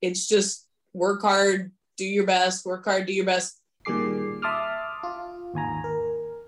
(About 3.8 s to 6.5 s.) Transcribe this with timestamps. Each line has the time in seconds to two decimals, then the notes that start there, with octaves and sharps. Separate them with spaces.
3.85 A#2 D#3 G3 G#4 D6 C7
4.42 E5 A5 C6 D6 D#6 F6
5.03 F4
5.54 G#1 D#2 G#5 A#5
5.84 A#4